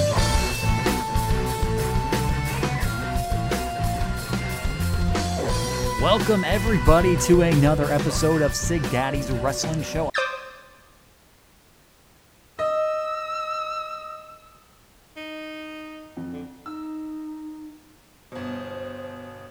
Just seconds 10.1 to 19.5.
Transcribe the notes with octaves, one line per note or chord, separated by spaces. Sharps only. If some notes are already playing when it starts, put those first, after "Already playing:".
C5 D6 D#6 G6 A6
D#5 E6
D#4
F2
D3
D#4 E6
G1 B2 C5